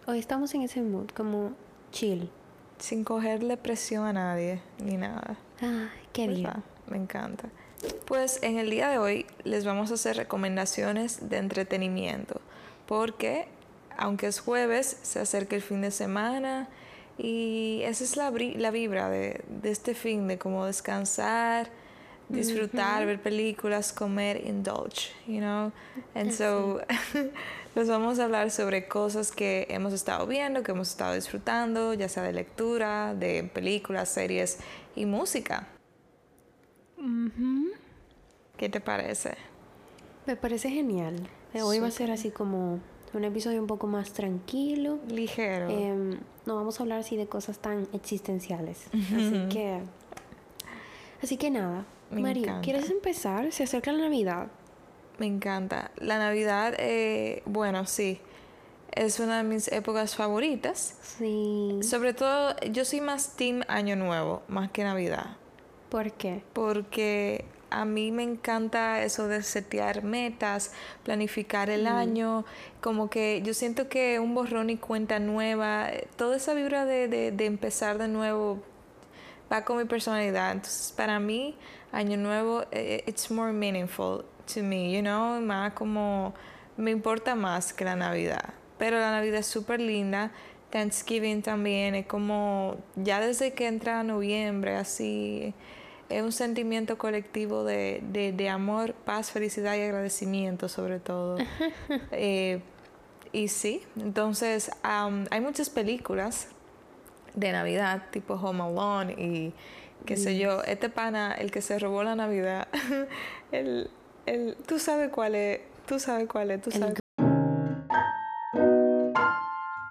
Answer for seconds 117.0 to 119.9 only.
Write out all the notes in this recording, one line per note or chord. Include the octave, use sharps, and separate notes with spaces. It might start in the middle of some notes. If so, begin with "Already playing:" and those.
C3 D#3 C#4
A5 A#5 G6
B3 D#4 F#4
A5 C6 F6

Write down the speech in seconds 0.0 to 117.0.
Hoy estamos en ese mood, como chill. Sin cogerle presión a nadie, ni nada. Ay, qué bien. ¿Verdad? Me encanta. Pues en el día de hoy les vamos a hacer recomendaciones de entretenimiento. Porque, aunque es jueves, se acerca el fin de semana. Y esa es la, vibra de, de este fin, de como descansar, disfrutar, ver películas, comer, indulge, you know. And so, les vamos a hablar sobre cosas que hemos estado viendo, que hemos estado disfrutando, ya sea de lectura, de películas, series y música. ¿Qué te parece? Me parece genial. Hoy va a ser así como un episodio un poco más tranquilo. Ligero. Em, no vamos a hablar así de cosas tan existenciales. Así que. Así que nada. Me María, encanta. ¿quieres empezar? Se acerca la Navidad. Me encanta. La Navidad, eh, bueno, sí, es una de mis épocas favoritas. Sí. Sobre todo, yo soy más team Año Nuevo, más que Navidad. ¿Por qué? Porque a mí me encanta eso de setear metas, planificar el año, como que yo siento que un borrón y cuenta nueva, eh, toda esa vibra de, de, de empezar de nuevo va con mi personalidad. Entonces, para mí, Año Nuevo, eh, it's more meaningful to me, you know, más como me importa más que la Navidad. Pero la Navidad es súper linda. Thanksgiving también es como, ya desde que entra noviembre, así, es un sentimiento colectivo de, de, de amor, paz, felicidad y agradecimiento sobre todo. Eh, y sí, entonces am, hay muchas películas de Navidad, tipo Home Alone y qué sé yo, este pana, el que se robó la Navidad, el, el, tú sabes cuál es, tú sabes cuál es, tú ¿El sabes es.